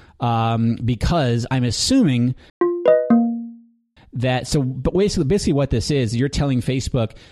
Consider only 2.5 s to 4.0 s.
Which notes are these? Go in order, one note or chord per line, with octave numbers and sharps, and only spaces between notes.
F4
B4 D#5
A#3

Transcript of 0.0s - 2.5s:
Um, because I'm assuming